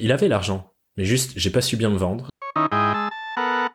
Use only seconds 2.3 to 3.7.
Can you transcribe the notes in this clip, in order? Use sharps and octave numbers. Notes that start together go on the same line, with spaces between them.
C#5
D#3 C#4 D#4 E4
G#2 E4 G#4 D#5 G5
G#3 A5 E6
A5
B3 A4 A#4 F#5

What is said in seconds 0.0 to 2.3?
Il avait l'argent. Mais juste, j'ai pas su bien me vendre.